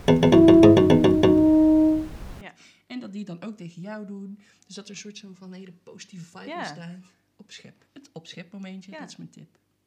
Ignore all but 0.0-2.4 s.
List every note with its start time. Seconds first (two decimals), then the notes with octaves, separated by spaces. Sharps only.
0.08 E2
0.23 E2
0.33 F#2 E4
0.48 F#2
0.63 G#2
0.77 F#2 D#4
0.90 E2
1.04 F#2
1.24 F#2 D#4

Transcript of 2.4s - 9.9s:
Ja. En dat die dan ook tegen jou doen. Dus dat er een soort zo van hele positieve vibe Ja. ontstaat. Opschep. Het opschepmomentje, dat is mijn tip.